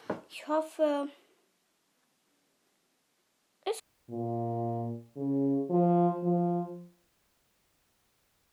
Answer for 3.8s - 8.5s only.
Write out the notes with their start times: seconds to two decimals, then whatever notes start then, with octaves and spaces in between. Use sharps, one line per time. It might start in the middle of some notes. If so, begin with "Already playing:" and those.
4.10 A#2
5.16 C#3
5.70 F3
6.24 F3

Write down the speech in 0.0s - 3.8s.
Ich hoffe, es